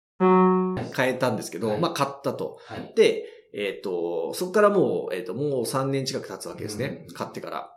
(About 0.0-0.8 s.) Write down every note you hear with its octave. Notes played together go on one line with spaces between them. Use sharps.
F#3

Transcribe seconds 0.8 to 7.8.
買えたんですけど、まあ買ったと。で、えっ、ー、と、そこからもう、えっ、ー、と、もう3年近く経つわけですね。うん、買ってから。